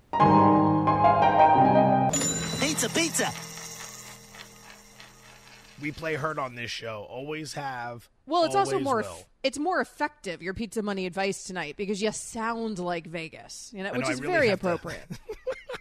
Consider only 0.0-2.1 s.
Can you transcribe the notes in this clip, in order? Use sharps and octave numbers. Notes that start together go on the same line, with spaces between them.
A#5
G#2 D#3 G3 G#5 C6
G#5 C6
F5 G#5
G5 A#5
D#5 G5
C3 G3 G5
G#5
D#5 G5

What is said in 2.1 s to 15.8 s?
Pizza, pizza. We play hurt on this show. Always have. Well, it's also more will. it's more effective your pizza money advice tonight because you sound like Vegas, you know, I which know, is really very have to- appropriate.